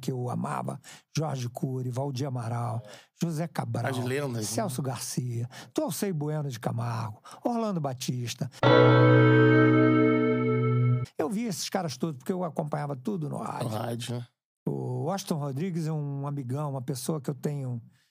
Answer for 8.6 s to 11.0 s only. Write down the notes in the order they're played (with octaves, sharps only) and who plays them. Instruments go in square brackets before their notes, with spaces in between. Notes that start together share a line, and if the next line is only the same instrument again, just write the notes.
[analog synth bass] B2 [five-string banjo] C#4 B4 [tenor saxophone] D#4 [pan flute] A4